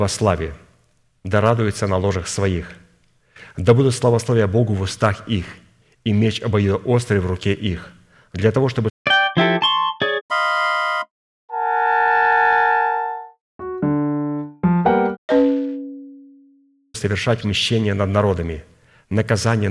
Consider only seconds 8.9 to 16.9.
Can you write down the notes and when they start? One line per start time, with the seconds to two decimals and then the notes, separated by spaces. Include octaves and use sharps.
9.07 D5 G5
9.37 F3 E4 G4 A4
9.62 A5 C6 C#6
10.02 G#4 C#5 D5
10.31 D#5 F5 B5 C6
11.51 A#4 F#5 G#5 A5
13.59 F#4
13.82 D3
14.63 F3
14.85 G3 A#3 B3 A#4 F#5 G5
15.29 C#4 B4 D#5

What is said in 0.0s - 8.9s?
во славе, да радуются на ложах своих, да будут славословия Богу в устах их, и меч обоюдоострый в руке их, для того, чтобы